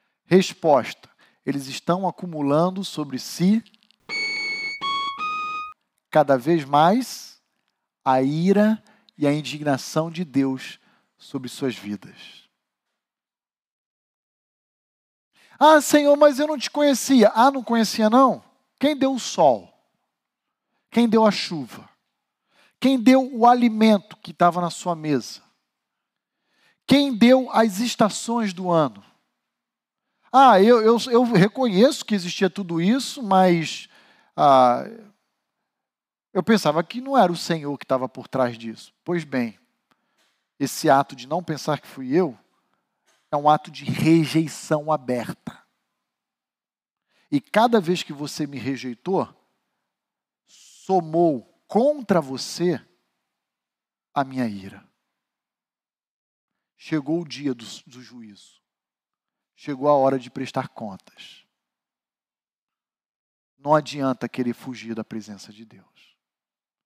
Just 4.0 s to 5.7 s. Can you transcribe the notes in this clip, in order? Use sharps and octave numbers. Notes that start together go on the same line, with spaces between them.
C#7
C#6
D#6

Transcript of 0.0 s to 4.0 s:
Resposta: eles estão acumulando sobre si